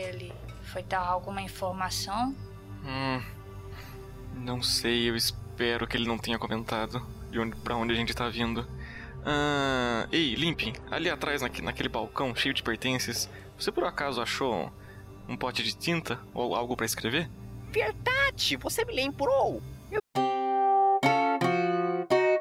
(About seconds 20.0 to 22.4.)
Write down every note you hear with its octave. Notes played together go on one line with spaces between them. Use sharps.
C4 G4
C#4 F4 A4
F3 F#4
D#4 F#4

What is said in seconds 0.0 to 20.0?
ele foi dar alguma informação? Hum. Não sei, eu espero que ele não tenha comentado de onde, pra onde a gente tá vindo. Ah, ei, Limpin, ali atrás naque- naquele balcão cheio de pertences, você por acaso achou um pote de tinta ou algo pra escrever? Verdade, você me lembrou. Eu